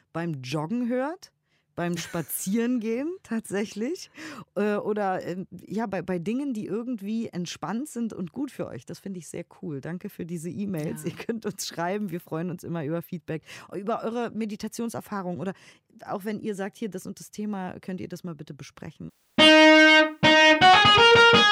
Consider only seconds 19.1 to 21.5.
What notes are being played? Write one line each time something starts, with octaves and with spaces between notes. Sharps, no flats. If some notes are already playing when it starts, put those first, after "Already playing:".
D#4
D#4
F#4
G#4
G#4
A#4
A#4
G#4